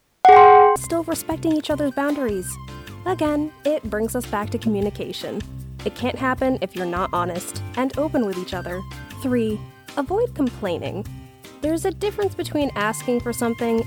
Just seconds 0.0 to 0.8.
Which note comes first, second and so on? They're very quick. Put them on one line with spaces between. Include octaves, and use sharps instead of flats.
F#5 G#4 G5 C6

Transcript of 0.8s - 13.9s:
still respecting each other's boundaries. Again, it brings us back to communication. It can't happen if you're not honest and open with each other. 3. Avoid complaining. There's a difference between asking for something